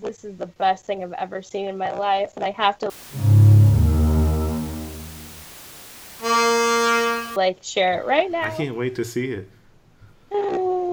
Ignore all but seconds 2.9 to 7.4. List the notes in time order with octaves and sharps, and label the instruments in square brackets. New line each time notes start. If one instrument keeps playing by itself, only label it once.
[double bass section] G#2 C#3
D#2
[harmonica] A#3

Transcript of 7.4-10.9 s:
like share it right now. I can't wait to see it.